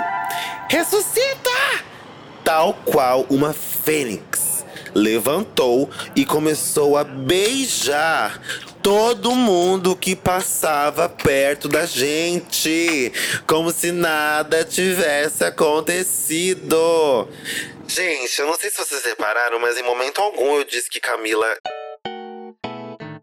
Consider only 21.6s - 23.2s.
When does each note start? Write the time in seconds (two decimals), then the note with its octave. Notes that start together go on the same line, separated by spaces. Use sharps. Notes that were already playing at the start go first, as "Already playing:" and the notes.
21.66 A4 D5 D#5 F#5
22.05 A3 F#4 A#4 F#5 G5
22.64 B2 A3 B3 E4 G#4 A4
23.00 A2 D3 D#3 A3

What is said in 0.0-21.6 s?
Ressuscita! Tal qual uma fênix. Levantou e começou a beijar todo mundo que passava perto da gente, como se nada tivesse acontecido. Gente, eu não sei se vocês repararam, mas em momento algum eu disse que Camila